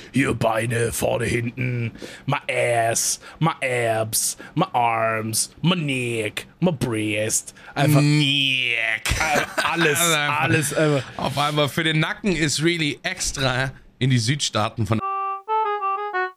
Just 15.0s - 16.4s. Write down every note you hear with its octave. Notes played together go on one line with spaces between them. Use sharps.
G4
A4
G#4
G4
G#4
F#4